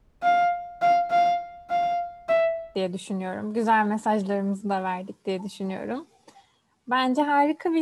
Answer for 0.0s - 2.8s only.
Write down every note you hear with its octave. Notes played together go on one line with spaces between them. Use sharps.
F5
F5
F5
F5
E5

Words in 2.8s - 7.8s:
diye düşünüyorum. Güzel mesajlarımızı da verdik diye düşünüyorum. Bence harika bir